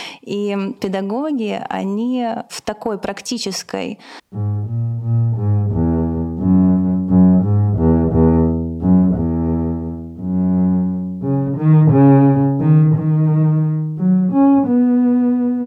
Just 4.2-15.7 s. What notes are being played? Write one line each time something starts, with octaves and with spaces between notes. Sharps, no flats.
G#2
A#2
A#2
G#2
E2
F#2
F#2
G#2
E2
E2
F#2
E2
F#2
C#3
D#3
C#3
D#3
D#3
F#3
C#4
B3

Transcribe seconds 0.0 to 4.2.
И педагоги, они в такой практической